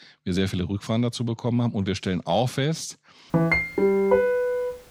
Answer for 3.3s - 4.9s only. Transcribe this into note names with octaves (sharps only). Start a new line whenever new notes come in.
E3
C7
G3
B4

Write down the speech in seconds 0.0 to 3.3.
Wir sehr viele Rückfahren dazu bekommen haben und wir stellen auch fest,